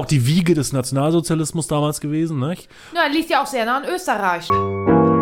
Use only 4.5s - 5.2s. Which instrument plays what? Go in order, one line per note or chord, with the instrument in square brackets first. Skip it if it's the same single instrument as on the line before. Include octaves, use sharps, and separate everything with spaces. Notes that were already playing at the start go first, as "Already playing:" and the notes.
Already playing: [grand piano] G2 C#6
E3 A#3 C#4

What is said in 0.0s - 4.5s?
die Wiege des Nationalsozialismus damals gewesen, ne? Ja, liegt ja auch sehr nah an Österreich,